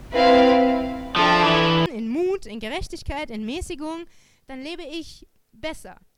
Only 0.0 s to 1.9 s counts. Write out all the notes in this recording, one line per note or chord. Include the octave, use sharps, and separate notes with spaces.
C4 E4 B4 F5
F3 D4 A4 E5 G5
E3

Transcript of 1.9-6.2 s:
in Mut, in Gerechtigkeit, in Mäßigung, dann lebe ich besser.